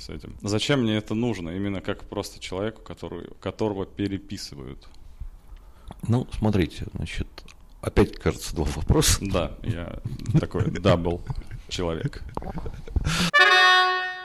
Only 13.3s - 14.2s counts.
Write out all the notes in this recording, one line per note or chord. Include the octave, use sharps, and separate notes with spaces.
D5
F#4
G#4
F#4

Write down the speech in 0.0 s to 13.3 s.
с этим. Зачем мне это нужно? Именно как просто человеку, который, которого переписывают. Ну, смотрите, значит, Опять, кажется, два вопроса. Да, я такой double человек.